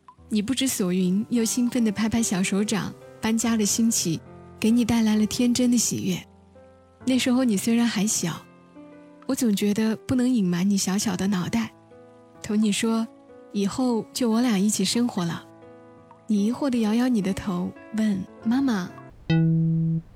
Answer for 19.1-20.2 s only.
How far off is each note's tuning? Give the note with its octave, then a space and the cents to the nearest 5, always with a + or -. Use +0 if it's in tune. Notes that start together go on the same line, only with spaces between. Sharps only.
E3 -20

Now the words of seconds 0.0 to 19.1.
你不知所云，又兴奋的拍拍小手掌。搬家的新奇，给你带来了天真的喜悦。那时候你虽然还小，我总觉得不能隐瞒你小小的脑袋。同你说，以后就我俩一起生活了。你疑惑的摇摇你的头，问妈妈。